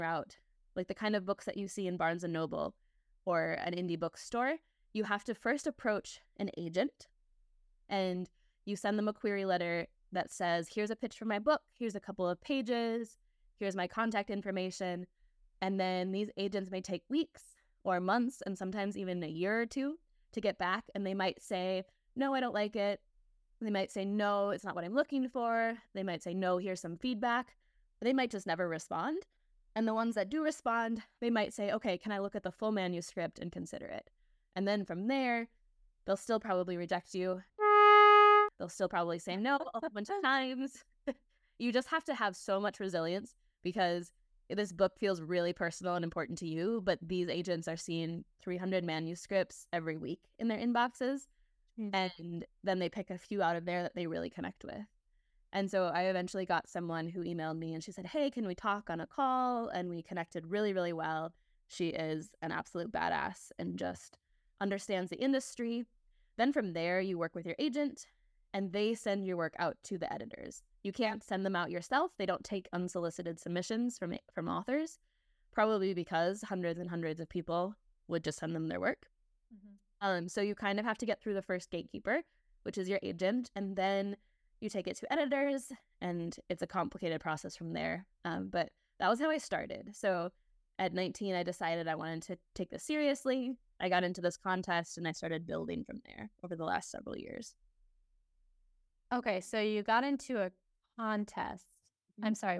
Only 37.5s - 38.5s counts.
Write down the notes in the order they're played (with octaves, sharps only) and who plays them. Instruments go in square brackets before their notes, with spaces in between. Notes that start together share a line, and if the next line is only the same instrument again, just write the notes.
[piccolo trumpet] G#4